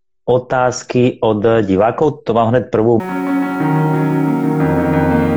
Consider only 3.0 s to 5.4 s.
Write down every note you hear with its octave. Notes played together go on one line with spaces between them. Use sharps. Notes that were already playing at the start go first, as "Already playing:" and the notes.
Already playing: F#3
C#4
C#4
C#4
D#3
C#4
F#3
C#4
A#3
D#3
F2
D#3
F2
A#3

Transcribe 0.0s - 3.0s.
otázky od divákov. To mám hneď prvú.